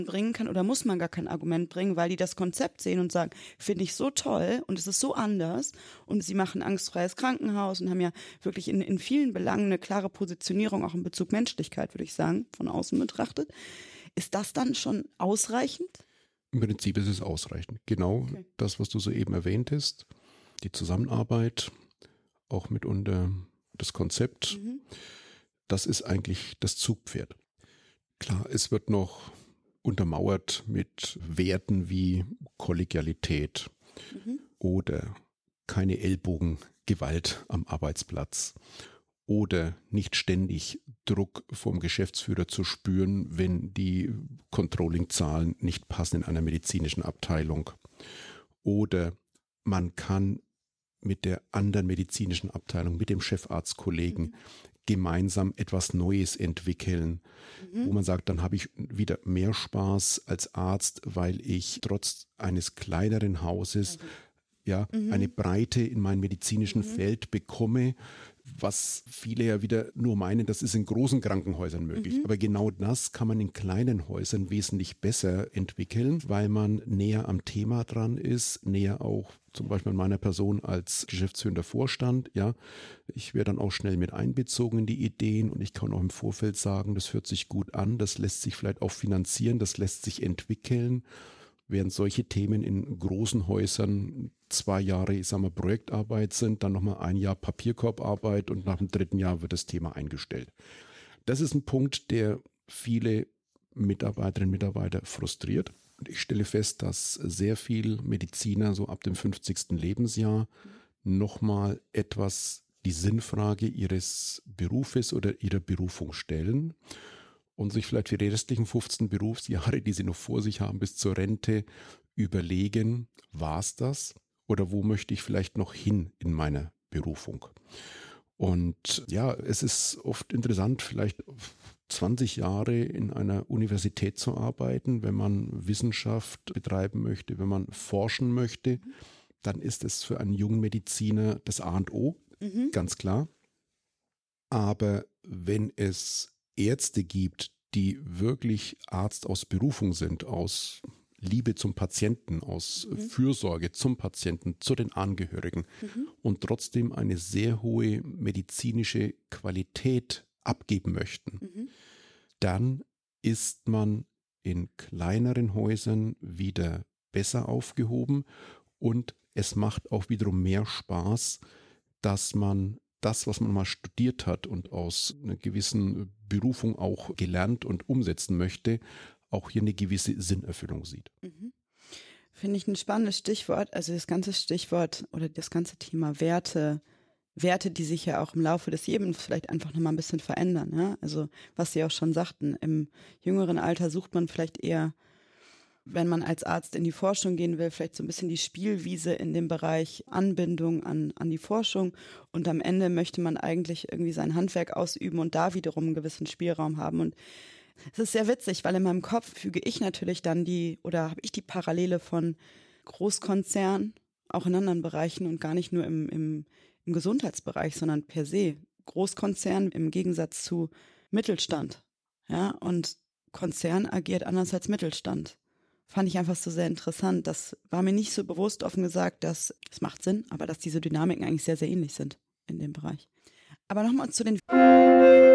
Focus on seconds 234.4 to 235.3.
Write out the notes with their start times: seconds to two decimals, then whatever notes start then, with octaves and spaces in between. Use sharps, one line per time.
234.51 C4 F4
235.00 C5